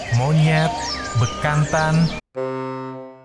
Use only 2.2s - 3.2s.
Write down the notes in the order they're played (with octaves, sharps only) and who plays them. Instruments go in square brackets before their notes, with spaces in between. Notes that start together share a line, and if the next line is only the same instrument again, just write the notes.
[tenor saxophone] C3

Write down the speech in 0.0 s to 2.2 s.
monyet, bekantan,